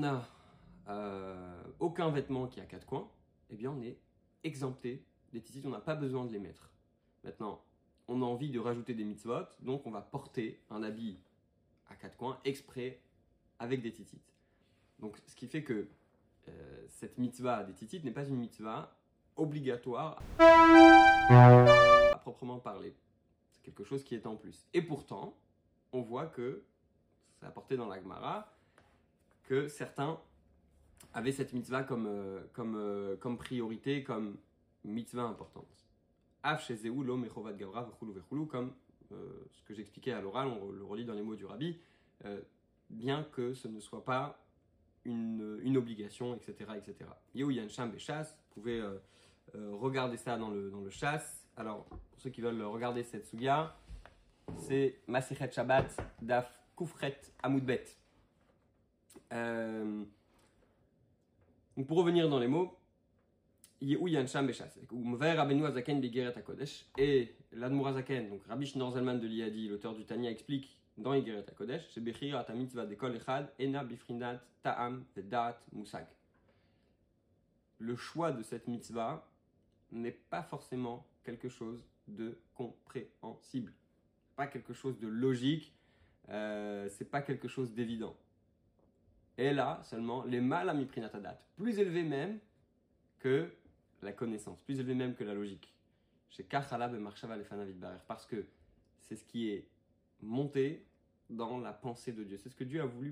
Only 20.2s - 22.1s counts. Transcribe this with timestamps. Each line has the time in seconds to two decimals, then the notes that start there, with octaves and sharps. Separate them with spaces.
20.39 E4
20.74 G5
21.29 B2
21.66 D5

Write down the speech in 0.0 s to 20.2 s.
a euh, aucun vêtement qui a quatre coins, eh bien on est exempté des titites, on n'a pas besoin de les mettre. Maintenant, on a envie de rajouter des mitzvot, donc on va porter un habit à quatre coins exprès avec des titites. Donc ce qui fait que euh, cette mitzvah des titites n'est pas une mitzvah obligatoire